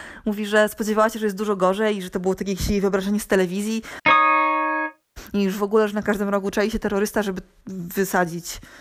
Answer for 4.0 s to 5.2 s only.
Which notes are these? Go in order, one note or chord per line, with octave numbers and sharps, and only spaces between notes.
D#4 C#5 D#6